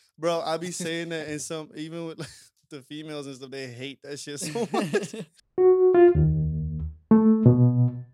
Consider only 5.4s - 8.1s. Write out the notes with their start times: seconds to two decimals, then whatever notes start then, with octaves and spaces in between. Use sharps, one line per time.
5.58 F#4
5.94 F4
6.15 D#2
7.11 A3
7.46 B2